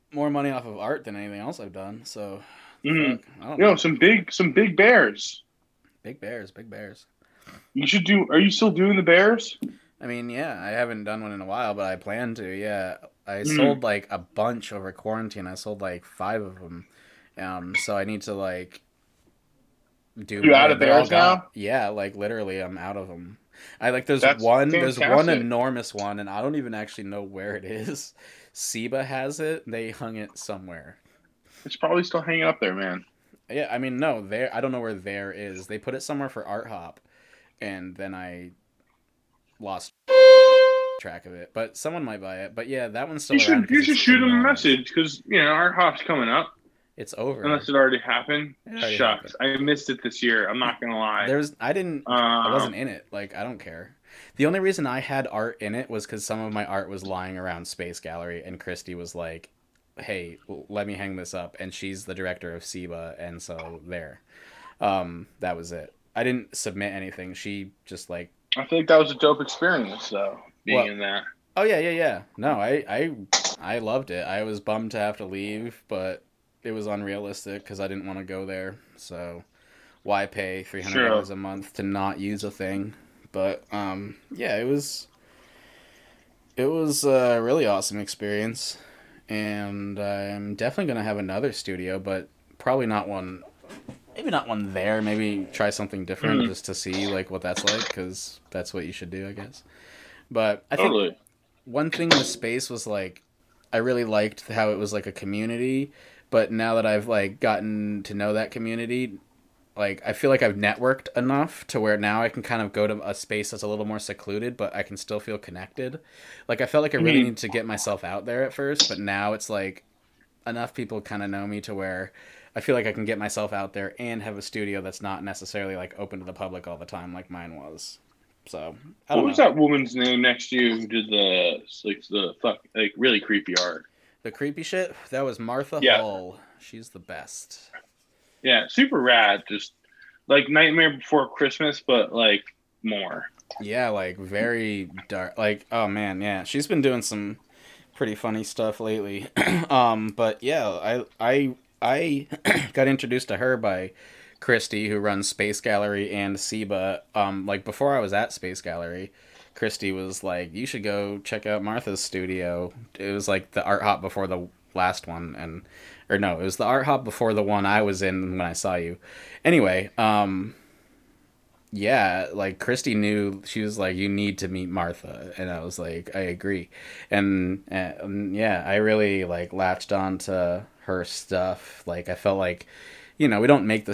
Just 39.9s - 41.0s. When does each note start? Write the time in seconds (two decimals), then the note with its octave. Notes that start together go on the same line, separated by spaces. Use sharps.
40.11 C5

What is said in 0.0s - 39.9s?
more money off of art than anything else I've done, so Mhm. I don't You know, know. some big some big bears. Big bears, big bears. You should do. Are you still doing the bears? I mean, yeah, I haven't done one in a while, but I plan to. Yeah, I Mhm. sold like a bunch over quarantine. I sold like five of them. Um, so I need to like do. You out of They're all bears gone. now? Yeah, like literally, I'm out of them. I like there's That's one there's one enormous one, and I don't even actually know where it is. SEABA has it. They hung it somewhere. It's probably still hanging up there, man. Yeah, I mean, no, there. I don't know where there is. They put it somewhere for Art Hop, and then I lost